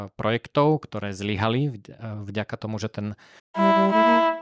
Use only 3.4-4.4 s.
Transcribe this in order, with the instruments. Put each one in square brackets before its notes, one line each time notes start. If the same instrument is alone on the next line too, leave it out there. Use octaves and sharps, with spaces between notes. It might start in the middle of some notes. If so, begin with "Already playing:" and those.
[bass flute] G3 [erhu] E4
[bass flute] G3
[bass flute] A3 [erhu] E4
[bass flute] A#3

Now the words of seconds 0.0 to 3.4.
projektov, ktoré zlyhali vďaka tomu, že ten